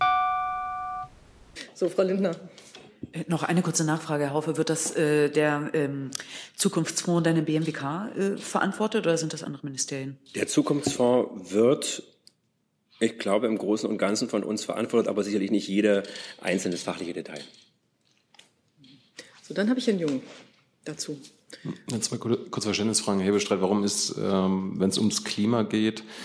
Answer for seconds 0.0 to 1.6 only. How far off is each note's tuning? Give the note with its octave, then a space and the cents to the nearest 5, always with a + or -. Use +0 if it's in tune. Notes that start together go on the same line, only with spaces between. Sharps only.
F#5 -5 D6 +0